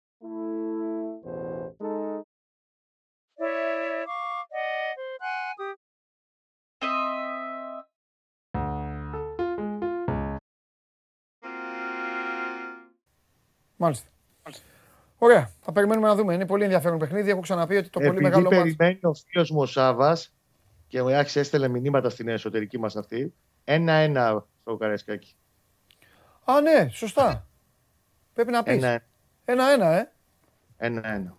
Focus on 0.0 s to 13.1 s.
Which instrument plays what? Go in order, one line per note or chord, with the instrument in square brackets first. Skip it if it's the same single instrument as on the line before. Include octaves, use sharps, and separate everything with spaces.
[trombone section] A3 E4
A1 E2 B2 E3 B3 C5
G#3 D#4 A4
[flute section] E4 C#5 D5 E5
F5 C#6 D6
D5 D#5 F#5
C5
F#5 G#5 C6 F#6
G4 D#6
[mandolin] C4 D#5 E5
[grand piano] D2
A4
F4
G#3
F4
C#2
[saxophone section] A#3 C4 F4 F#4